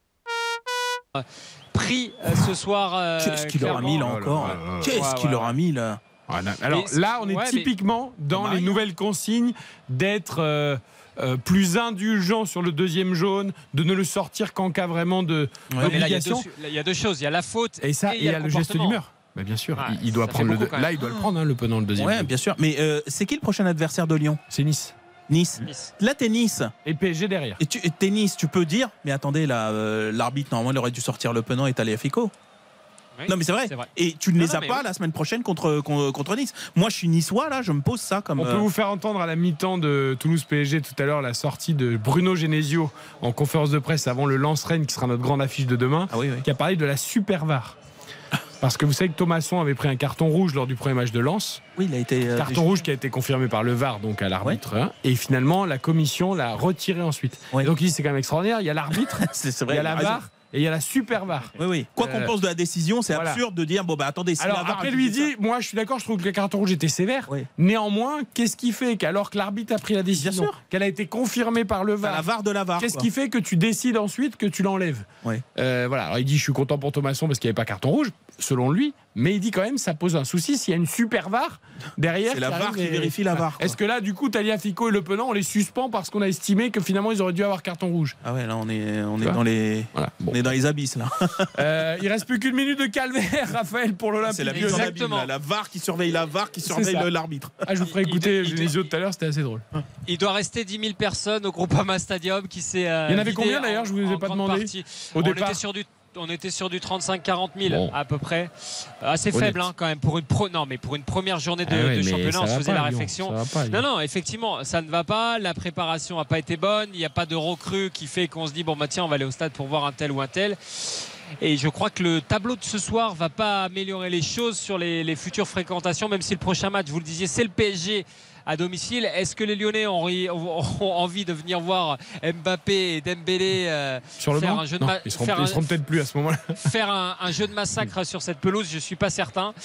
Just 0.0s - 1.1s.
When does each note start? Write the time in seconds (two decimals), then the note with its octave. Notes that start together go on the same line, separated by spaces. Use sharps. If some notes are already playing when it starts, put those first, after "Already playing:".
0.27 A#4
0.67 B4